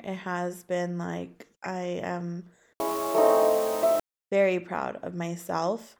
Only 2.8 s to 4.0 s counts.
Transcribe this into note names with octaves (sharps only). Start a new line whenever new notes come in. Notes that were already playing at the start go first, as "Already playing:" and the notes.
Already playing: G#3 C#4 E4 C#5
A3 C4 D#4
E5